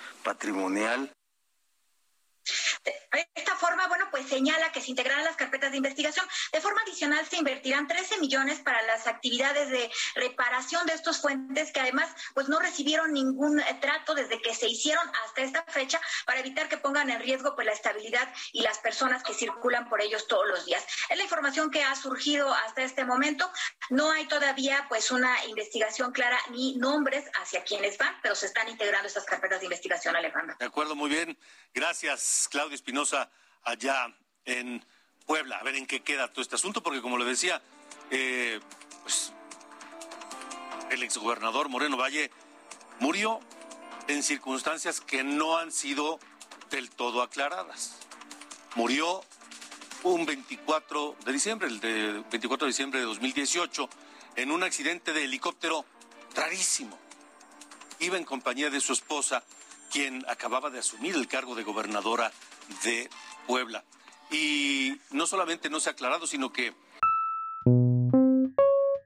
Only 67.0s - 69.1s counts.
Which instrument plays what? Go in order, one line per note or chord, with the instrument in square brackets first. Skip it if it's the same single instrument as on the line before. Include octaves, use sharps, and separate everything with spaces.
[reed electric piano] E6
B2
C4
C#5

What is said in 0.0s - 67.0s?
patrimonial de esta forma, bueno, pues señala que se integrarán las carpetas de investigación. De forma adicional, se invertirán 13 millones para las actividades de reparación de estos fuentes que además, pues no recibieron ningún eh, trato desde que se hicieron hasta esta fecha para evitar que pongan en riesgo pues la estabilidad y las personas que circulan por ellos todos los días. Es la información que ha surgido hasta este momento. No hay todavía pues una investigación clara ni nombres hacia quienes van, pero se están integrando estas carpetas de investigación, Alejandro. De acuerdo, muy bien. Gracias, Claudio Espinosa, allá en Puebla. A ver en qué queda todo este asunto, porque como le decía, eh, pues el exgobernador Moreno Valle murió en circunstancias que no han sido del todo aclaradas. Murió un 24 de diciembre, el de 24 de diciembre de 2018, en un accidente de helicóptero rarísimo. Iba en compañía de su esposa quien acababa de asumir el cargo de gobernadora de Puebla. Y no solamente no se ha aclarado, sino que